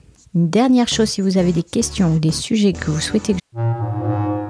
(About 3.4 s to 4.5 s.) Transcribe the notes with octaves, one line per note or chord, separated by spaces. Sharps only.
A#2
A#2
G#2
A#2
G#2